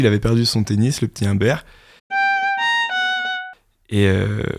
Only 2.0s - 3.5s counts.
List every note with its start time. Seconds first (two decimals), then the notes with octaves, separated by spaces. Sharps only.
2.13 G5
2.59 A#5
2.92 F#5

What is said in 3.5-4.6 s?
Et